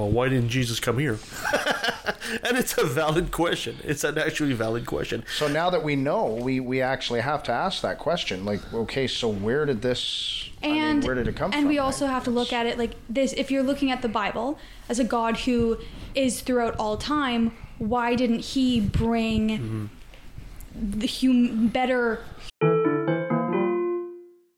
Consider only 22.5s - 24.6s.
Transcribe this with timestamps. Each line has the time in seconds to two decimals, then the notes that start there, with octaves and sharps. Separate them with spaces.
22.61 E3 A4
22.85 D3 E4
23.07 E3 C5
23.30 E3 A#3
23.48 F3
23.53 G3 F4